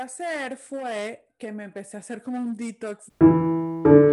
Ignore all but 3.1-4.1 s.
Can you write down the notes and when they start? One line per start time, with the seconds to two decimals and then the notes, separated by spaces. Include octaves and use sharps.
3.21 E3
3.85 D3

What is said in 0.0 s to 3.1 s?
a hacer fue que me empecé a hacer como un detox